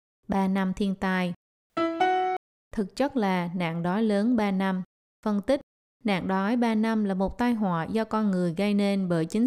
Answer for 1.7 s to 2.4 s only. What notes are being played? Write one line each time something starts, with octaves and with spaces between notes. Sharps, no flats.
E4 E5
F#4 F#5